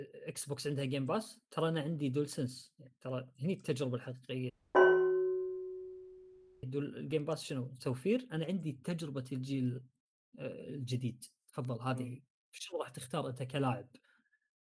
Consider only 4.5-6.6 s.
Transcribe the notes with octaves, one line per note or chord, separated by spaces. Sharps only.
F#4 C#5 C6